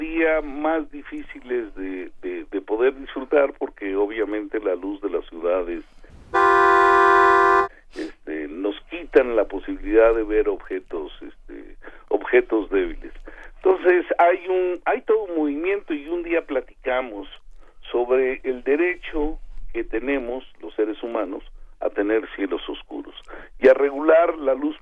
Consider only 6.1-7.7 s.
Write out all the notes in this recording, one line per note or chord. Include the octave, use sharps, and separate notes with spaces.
F4 G4 B4